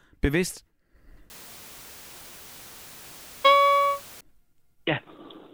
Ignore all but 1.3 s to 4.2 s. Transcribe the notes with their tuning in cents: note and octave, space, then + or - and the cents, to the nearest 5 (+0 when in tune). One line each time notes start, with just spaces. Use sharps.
C#5 +30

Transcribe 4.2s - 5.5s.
Ja.